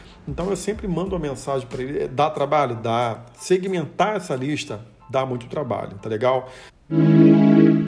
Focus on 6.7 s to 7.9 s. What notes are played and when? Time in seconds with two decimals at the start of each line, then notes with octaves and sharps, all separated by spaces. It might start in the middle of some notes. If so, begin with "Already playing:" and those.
6.88 D#3 G#3 C#4 E4